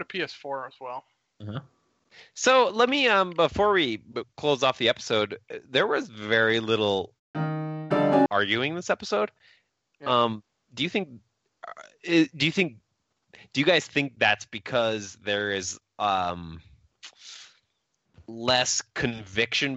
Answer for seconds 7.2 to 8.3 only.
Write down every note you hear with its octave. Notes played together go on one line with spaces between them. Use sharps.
D#3
D3 F3 G3 D#4 A4 D5
C#4 F#4 G4 D5 G#5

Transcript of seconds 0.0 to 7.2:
PS4 as well. So let me um before we close off the episode, uh, there was very little